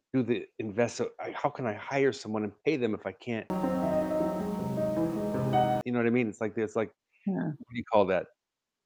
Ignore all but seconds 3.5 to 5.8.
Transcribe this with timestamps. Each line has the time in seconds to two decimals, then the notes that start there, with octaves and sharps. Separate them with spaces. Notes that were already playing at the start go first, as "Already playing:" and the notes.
Already playing: D#3 F#3 D#4
3.63 C4
3.82 D#3 E5
3.92 D#5
4.01 D#4
4.10 D#5
4.20 F#3
4.39 G#3
4.59 C3
4.77 D#4
4.96 E3
5.16 G#3
5.34 C3
5.53 D#4 F#5